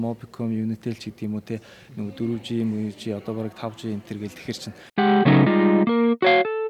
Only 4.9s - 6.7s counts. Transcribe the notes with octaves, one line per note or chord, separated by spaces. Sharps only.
G#3 G4 F#5
C#3 F#3 A3 B3 C#4 D#4
G3 G#3 D#4 F4
A#3 A#4
F#4 C#5 F5
A4